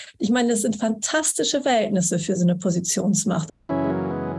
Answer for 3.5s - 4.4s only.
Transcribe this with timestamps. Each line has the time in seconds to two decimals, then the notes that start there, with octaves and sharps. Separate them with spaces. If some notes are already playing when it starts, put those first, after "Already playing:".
3.69 F#2 C#3 E3 C#4 E4
3.84 G#3
3.89 F#3 A#3
4.10 G#3 B3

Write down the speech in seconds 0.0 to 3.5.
Ich meine, das sind fantastische Verhältnisse für so eine Positionsmacht.